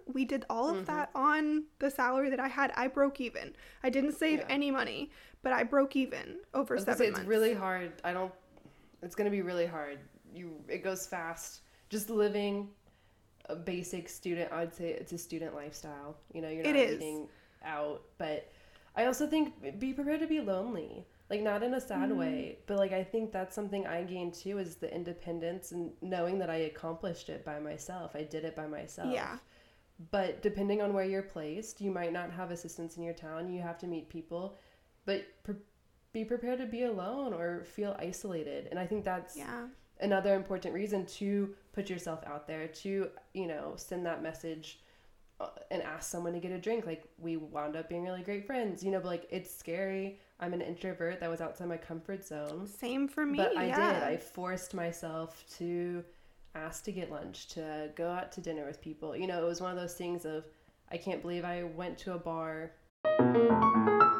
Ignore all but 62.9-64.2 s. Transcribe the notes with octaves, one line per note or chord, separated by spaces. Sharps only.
D#5
B2
A#3
F1
C#6
A2
G#4
E6